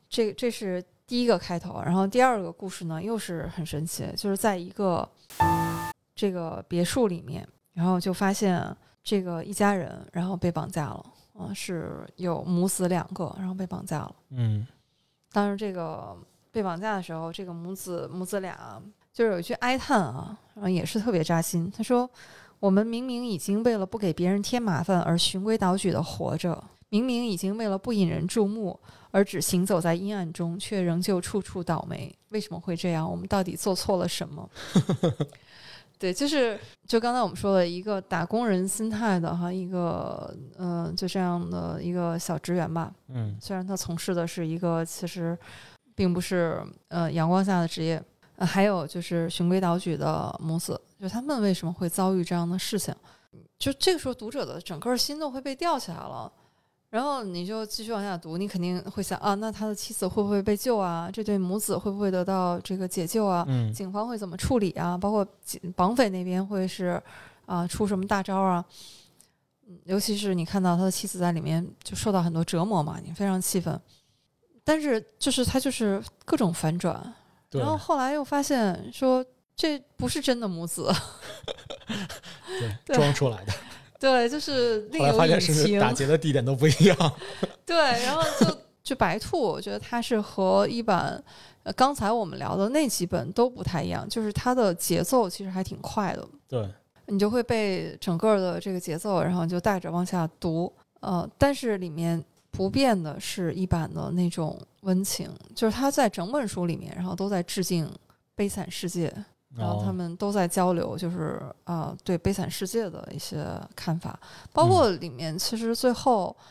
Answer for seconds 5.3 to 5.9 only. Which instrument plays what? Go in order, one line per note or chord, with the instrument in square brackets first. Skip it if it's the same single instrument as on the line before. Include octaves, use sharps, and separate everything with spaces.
[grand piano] A1 A5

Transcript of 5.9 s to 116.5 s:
这个别墅里面，然后就发现。这个一家人，然后被绑架了，啊，是有母子两个，然后被绑架了。嗯，当时这个被绑架的时候，这个母子母子俩就是有一句哀叹啊，然后也是特别扎心。他说：“我们明明已经为了不给别人添麻烦而循规蹈矩的活着，明明已经为了不引人注目而只行走在阴暗中，却仍旧处处倒霉。为什么会这样？我们到底做错了什么？”对，就是就刚才我们说的一个打工人心态的哈，一个嗯，就这样的一个小职员吧。嗯，虽然他从事的是一个其实并不是呃阳光下的职业，还有就是循规蹈矩的母子，就他们为什么会遭遇这样的事情？就这个时候，读者的整个心都会被吊起来了。然后你就继续往下读，你肯定会想啊，那他的妻子会不会被救啊？这对母子会不会得到这个解救啊？嗯，警方会怎么处理啊？包括绑匪那边会是啊出什么大招啊？尤其是你看到他的妻子在里面就受到很多折磨嘛，你非常气愤。但是就是他就是各种反转，然后后来又发现说这不是真的母子，对，装出来的。对，就是另有发现是打劫的地点都不一样。对，然后就就白兔，我觉得它是和一版呃刚才我们聊的那几本都不太一样，就是它的节奏其实还挺快的。对，你就会被整个的这个节奏，然后就带着往下读。呃，但是里面不变的是一版的那种温情，就是他在整本书里面，然后都在致敬《悲惨世界》。然后他们都在交流，就是啊，对《悲惨世界》的一些看法，包括里面其实最后